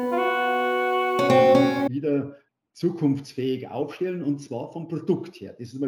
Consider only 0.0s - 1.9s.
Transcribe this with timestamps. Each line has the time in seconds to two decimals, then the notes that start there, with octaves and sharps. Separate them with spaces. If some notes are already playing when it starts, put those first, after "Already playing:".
Already playing: B3
0.12 F4
0.17 F#4
1.19 C#4
1.30 C4
1.55 C#4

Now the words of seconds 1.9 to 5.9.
wieder zukunftsfähig aufstellen und zwar vom Produkt her. Das ist immer